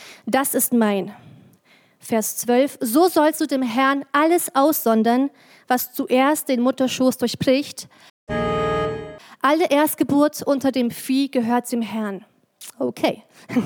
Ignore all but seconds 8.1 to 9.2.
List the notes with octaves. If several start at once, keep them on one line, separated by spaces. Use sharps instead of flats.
A#1 D#2 G#4 A4 D#5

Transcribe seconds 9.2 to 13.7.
Alle Erstgeburt unter dem Vieh gehört dem Herrn. Okay.